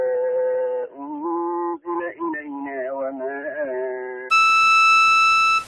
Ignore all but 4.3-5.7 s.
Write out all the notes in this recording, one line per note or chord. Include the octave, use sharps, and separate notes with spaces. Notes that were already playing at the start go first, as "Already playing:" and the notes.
E6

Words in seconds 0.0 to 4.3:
أنزل إلينا وما